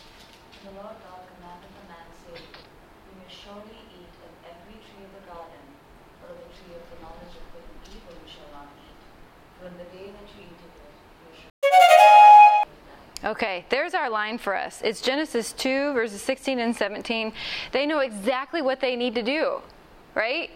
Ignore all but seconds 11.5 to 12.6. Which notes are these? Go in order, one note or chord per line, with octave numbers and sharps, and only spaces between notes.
C#5
F#5
F5
D#5
G#5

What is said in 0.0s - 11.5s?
The Lord God commanded the man, saying, You may surely eat of every tree of the garden, but of the tree of the knowledge of good and evil you shall not eat. For in the day that you eat of it,